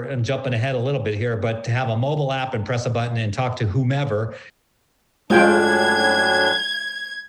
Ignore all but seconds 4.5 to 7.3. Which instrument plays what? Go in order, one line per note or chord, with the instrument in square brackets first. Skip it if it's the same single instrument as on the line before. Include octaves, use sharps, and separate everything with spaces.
[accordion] F#2 A2 D4 [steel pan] G#3 F4 G5 [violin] G#6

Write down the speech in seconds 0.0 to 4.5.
and jumping ahead a little bit here, but to have a mobile app and press a button and talk to whomever